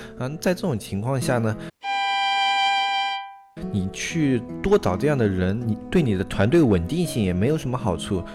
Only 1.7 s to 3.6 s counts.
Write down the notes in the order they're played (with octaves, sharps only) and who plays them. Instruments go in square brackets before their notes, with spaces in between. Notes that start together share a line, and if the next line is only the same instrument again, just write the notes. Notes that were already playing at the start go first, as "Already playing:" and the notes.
[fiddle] G5 B5